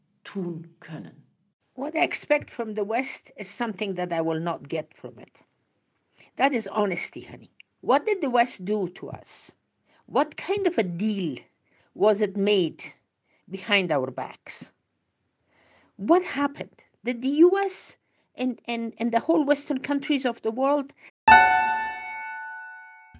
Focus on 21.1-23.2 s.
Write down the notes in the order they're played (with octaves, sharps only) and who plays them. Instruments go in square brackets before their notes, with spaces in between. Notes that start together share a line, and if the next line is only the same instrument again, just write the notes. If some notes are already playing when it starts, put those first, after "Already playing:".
[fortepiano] F#5 A5